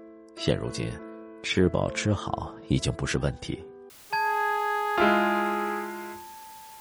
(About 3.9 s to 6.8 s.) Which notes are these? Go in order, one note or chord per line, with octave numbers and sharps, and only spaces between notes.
G#4 A5 G#6
G#3 E4 F4